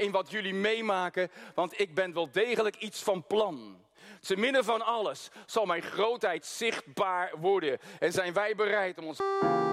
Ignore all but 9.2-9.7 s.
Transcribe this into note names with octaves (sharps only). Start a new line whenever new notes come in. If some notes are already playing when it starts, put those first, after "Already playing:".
Already playing: G4
C#3 E3 A#3 F4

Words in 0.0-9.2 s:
in wat jullie meemaken? Want ik ben wel degelijk iets van plan. Te midden van alles zal mijn grootheid zichtbaar worden. En zijn wij bereid om ons